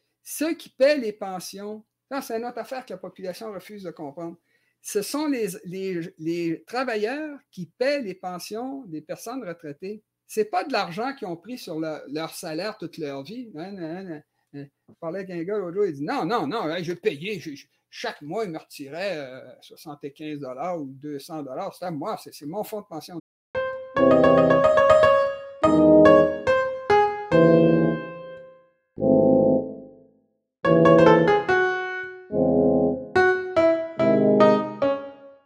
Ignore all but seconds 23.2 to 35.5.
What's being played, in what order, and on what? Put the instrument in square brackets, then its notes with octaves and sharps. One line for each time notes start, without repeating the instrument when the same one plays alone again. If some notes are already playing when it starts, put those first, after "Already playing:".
[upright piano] C5
[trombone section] E2 C3 E3 C4 [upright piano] C#5
[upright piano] D#5
C#5
D#5
C#5
D#5
C#5
D#5
C#5
[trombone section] E2 D#3 G#3 D#4 [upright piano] D#5
[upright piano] C#5
C5
G#4
[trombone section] D#2 C#3 E3 [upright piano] C5
[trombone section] G#1 G#2 E3 A3 C4
[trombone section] D#2 C#3 E3 [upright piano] C#5
[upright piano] C#5
C5
A4
G#4
F#4
[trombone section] E2 C#3 G#3 C4
[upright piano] F#4
E4
[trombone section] C3 D#3 G#3 [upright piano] E4
[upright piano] D#4
C#4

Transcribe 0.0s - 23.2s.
Ceux qui paient les pensions, c'est une autre affaire que la population refuse de comprendre. Ce sont les, les, les travailleurs qui paient les pensions des personnes retraitées. C'est pas de l'argent qu'ils ont pris sur leur, salaire toute leur vie. Je parlais avec un gars l'autre jour, il dit non, non, non, hein, je je- chaque mois, il me retirait euh, 75 dollars ou 200 dollars. C'est à moi, c'est mon fonds de pension.